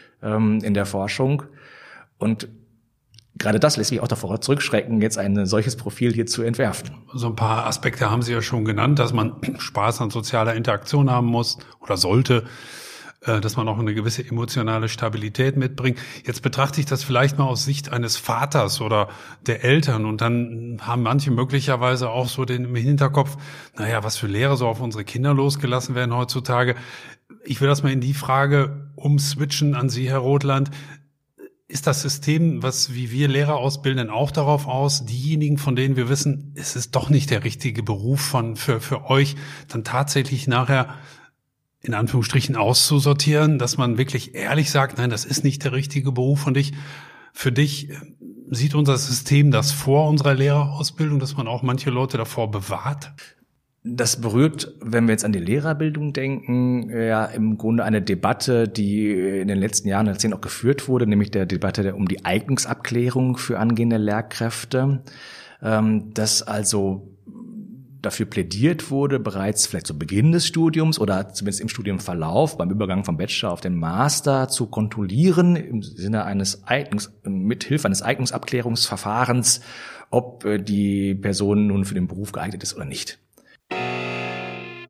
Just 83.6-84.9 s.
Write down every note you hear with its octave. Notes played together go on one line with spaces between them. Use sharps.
B2 F#3 F4 F#4 G#4 A#4 E5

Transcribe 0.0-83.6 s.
ähm, in der Forschung. Und gerade das lässt mich auch davor zurückschrecken, jetzt ein solches Profil hier zu entwerfen. So ein paar Aspekte haben Sie ja schon genannt, dass man Spaß an sozialer Interaktion haben muss oder sollte, äh, dass man auch eine gewisse emotionale Stabilität mitbringt. Jetzt betrachte ich das vielleicht mal aus Sicht eines Vaters oder der Eltern und dann haben manche möglicherweise auch so den im Hinterkopf, naja, was für Lehre so auf unsere Kinder losgelassen werden heutzutage. Ich will das mal in die Frage umswitchen an Sie, Herr Rothland ist das System, was wie wir Lehrer ausbilden, auch darauf aus, diejenigen, von denen wir wissen, es ist doch nicht der richtige Beruf von, für, für euch, dann tatsächlich nachher in Anführungsstrichen auszusortieren, dass man wirklich ehrlich sagt, nein, das ist nicht der richtige Beruf von dich. Für dich sieht unser System das vor unserer Lehrerausbildung, dass man auch manche Leute davor bewahrt? Das berührt, wenn wir jetzt an die Lehrerbildung denken, ja im Grunde eine Debatte, die in den letzten Jahren Jahrzehnten auch geführt wurde, nämlich der Debatte um die Eignungsabklärung für angehende Lehrkräfte. Ähm, dass also dafür plädiert wurde, bereits vielleicht zu Beginn des Studiums oder zumindest im Studienverlauf beim Übergang vom Bachelor auf den Master zu kontrollieren im Sinne eines Eignungs, mit Hilfe eines Eignungsabklärungsverfahrens, ob äh, die Person nun für den Beruf geeignet ist oder nicht.